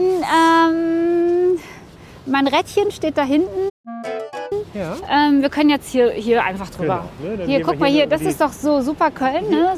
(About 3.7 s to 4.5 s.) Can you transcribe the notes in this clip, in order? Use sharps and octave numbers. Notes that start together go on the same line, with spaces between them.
A#3
F3 B3 C4 A4 E5
D4
D4 E4 F#4 B4 G#5